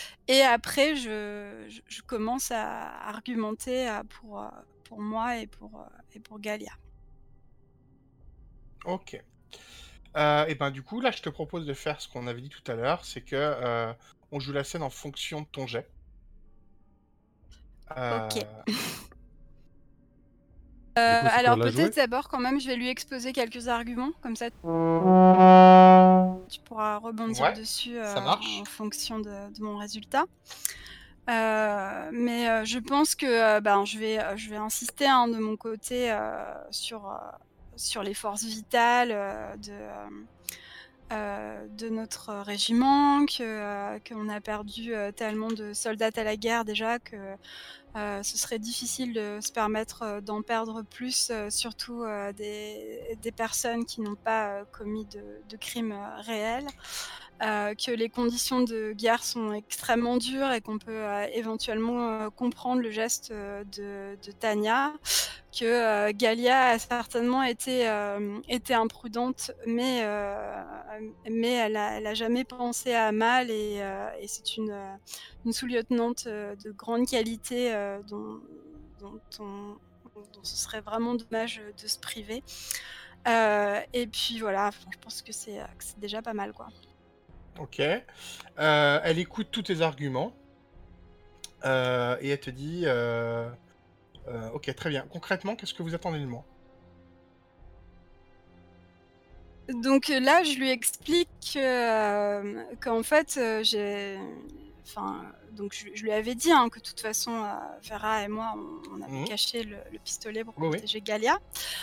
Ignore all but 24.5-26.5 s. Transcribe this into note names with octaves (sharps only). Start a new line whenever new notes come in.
E3
F#3
F#3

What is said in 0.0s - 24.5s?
Et après, je, je, je commence à argumenter pour, euh, pour moi et pour, euh, et pour Galia. Ok. Euh, et ben du coup, là, je te propose de faire ce qu'on avait dit tout à l'heure, c'est que euh, on joue la scène en fonction de ton jet. Euh, Ok. Coup, Euh, alors peut-être d'abord quand même, je vais lui exposer quelques arguments, comme ça